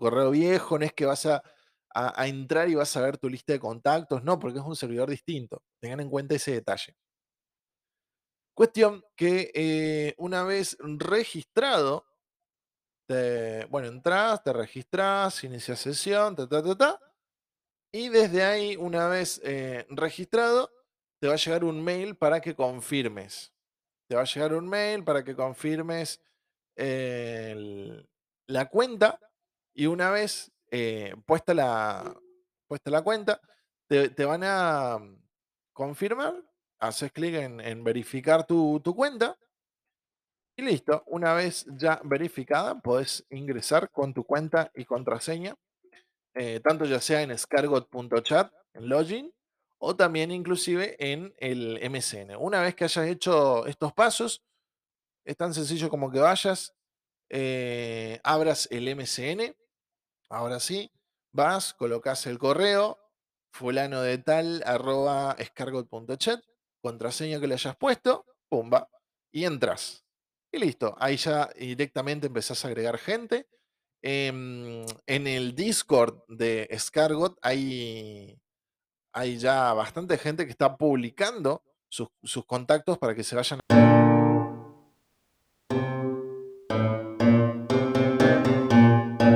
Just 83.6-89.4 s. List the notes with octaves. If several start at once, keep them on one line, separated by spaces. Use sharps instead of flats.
A#2 D3
C3
A2
A#2
C3
C3
C3 D#3
C3
A#2
A#2